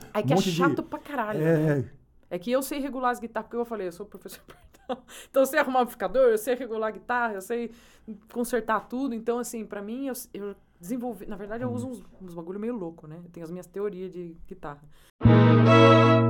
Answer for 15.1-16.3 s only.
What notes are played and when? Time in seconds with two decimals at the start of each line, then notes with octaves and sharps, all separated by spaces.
15.25 A#2 E3 G#3 A#3 D#4 A#4
15.66 C#4 E4 A#4 C#5 E5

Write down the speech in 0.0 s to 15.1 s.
É um que é monte de- chato pra caralho. né? É, que eu sei regular as guitarras, porque eu falei, eu sou professor perdão. Então eu sei arrumar amplificador, eu sei regular a guitarra, eu sei consertar tudo. Então, assim, pra mim, eu, eu desenvolvi. Na verdade, eu uso uns, uns bagulho meio louco, né? Eu tenho as minhas teorias de guitarra.